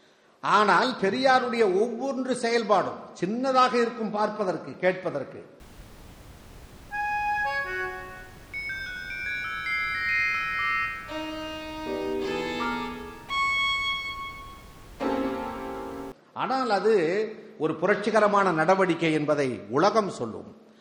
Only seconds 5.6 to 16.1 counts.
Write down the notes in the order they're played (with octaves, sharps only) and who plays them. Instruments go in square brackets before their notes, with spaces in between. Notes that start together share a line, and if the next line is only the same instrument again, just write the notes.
[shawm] G#5
C#5
F#4
[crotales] C#7
G6
F#6
D7
G#6
E6
C7
A#6
D#7
E6
D6
[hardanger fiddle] D#4
[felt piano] B3 G4 D5
[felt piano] E3 B3 E4 [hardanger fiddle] G#4 A4
[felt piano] A#5 D6 F6
[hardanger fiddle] C#6
[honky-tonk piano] A#3 C4 C#4 E4 G4 A4